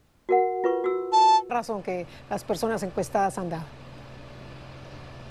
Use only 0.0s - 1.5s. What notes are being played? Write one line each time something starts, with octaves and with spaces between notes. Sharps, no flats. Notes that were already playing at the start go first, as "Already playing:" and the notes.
F#4 A#4 F#5
F4 B4 C#6
F#4 E6
A5